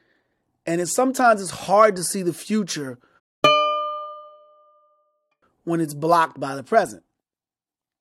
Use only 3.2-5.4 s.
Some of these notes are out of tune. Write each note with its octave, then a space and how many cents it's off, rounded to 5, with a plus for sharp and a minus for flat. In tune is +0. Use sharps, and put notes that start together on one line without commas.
D5 +40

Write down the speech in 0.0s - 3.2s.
And it's sometimes it's hard to see the future